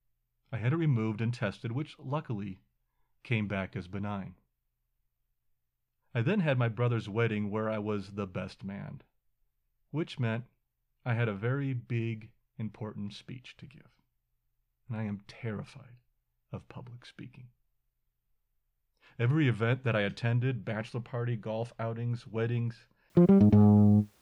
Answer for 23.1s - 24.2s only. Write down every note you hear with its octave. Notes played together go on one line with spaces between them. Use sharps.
F3
G3
G#2
G#2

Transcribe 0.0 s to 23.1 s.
I had it removed and tested, which luckily came back as benign. I then had my brother's wedding where I was the best man, which meant I had a very big, important speech to give. And I am terrified of public speaking. Every event that I attended bachelor party, golf outings, weddings,